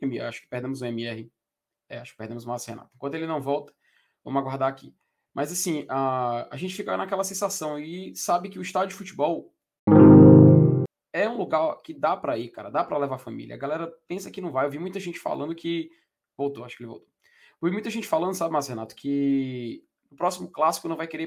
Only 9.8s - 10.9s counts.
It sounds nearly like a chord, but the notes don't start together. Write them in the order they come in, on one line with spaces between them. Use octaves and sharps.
G#2 D#3 F3 C3